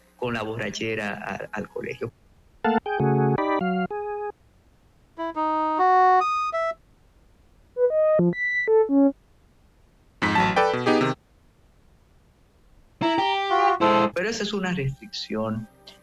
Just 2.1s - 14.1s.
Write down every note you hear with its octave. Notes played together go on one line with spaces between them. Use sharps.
A3 A#3 A4 F5 F#5 A5
G#4 G5
C#3 A3 F#4 G#4
D#4 G4 D5 B5
F#3 F5
G#4
E4
D#4
F#4
D#6
E5
B4
D#5
F3
B6
A4
C#4
F2 G#2 B6
A1 F#3 A5
A4 B4 D5 G5
B2
B3 D#4 G4 G#4
C3 D#3
E4 A#5
G4
F4 F#4
G#3 E4 A4 C5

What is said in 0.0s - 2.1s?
con la borrachera al colegio.